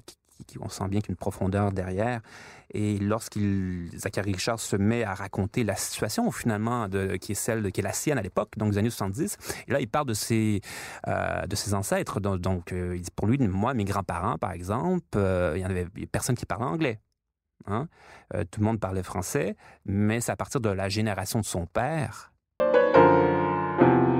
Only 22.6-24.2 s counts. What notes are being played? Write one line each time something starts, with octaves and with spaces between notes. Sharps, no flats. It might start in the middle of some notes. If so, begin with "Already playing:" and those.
Already playing: D#2 C5 D5
B4 C#5
F#2 D3 F3 A#4 C5
E2 C3 F3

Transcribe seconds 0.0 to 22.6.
qui, qui, on sent bien qu'il y a une profondeur derrière. Et lorsqu'il, Zachary Richard se met à raconter la situation finalement de, qui est celle de, qui est la sienne à l'époque, donc des années 70, et là il parle de ses euh, de ses ancêtres. Donc, euh, pour lui, moi, mes grands-parents par exemple, euh, il y en avait personne qui parlait anglais. Hein? Euh, tout le monde parlait français, mais c'est à partir de la génération de son père